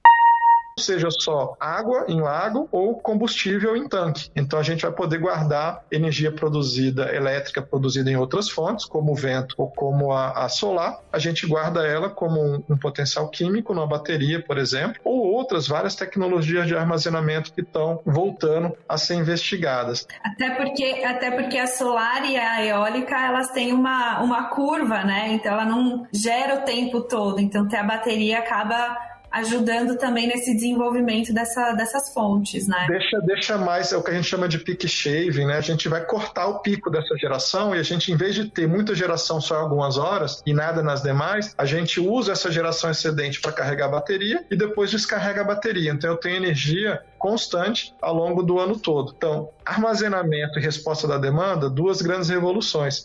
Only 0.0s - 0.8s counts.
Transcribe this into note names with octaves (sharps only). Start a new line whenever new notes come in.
A#5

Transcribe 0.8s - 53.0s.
seja só água em lago ou combustível em tanque. Então a gente vai poder guardar energia produzida, elétrica produzida em outras fontes, como o vento ou como a, a solar. A gente guarda ela como um, um potencial químico numa bateria, por exemplo, ou outras várias tecnologias de armazenamento que estão voltando a ser investigadas. Até porque, até porque a solar e a eólica elas têm uma, uma curva, né? Então ela não gera o tempo todo. Então a bateria acaba ajudando também nesse desenvolvimento dessa, dessas fontes, né? Deixa, deixa mais, é o que a gente chama de peak shaving, né? A gente vai cortar o pico dessa geração e a gente, em vez de ter muita geração só algumas horas e nada nas demais, a gente usa essa geração excedente para carregar a bateria e depois descarrega a bateria. Então eu tenho energia constante ao longo do ano todo. Então, armazenamento e resposta da demanda, duas grandes revoluções.